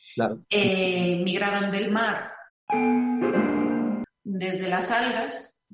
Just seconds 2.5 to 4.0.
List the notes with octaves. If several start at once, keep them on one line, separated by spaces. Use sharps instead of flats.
B3 A4 G5 G#5
F4 G4 G#4 C5
G#3 A#3 D4 G4 C5 D5